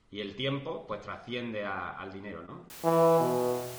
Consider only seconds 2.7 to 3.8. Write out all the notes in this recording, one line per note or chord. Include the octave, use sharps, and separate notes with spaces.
E3
B2